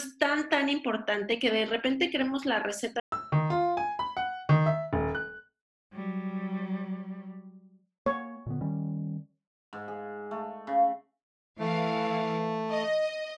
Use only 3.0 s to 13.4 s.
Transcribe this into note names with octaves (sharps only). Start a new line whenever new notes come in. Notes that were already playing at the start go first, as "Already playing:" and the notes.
E6
D#3
F4
G#5
B5
F#5
D#3
E5
D#1
F#6
F#3 G3
A#3 C#5
A#2 D3 B3
D#3 G3 C#4
G#2
G#4
A3
C#3
E3 A3 F5
D#5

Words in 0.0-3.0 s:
es tan, tan importante que de repente queremos la receta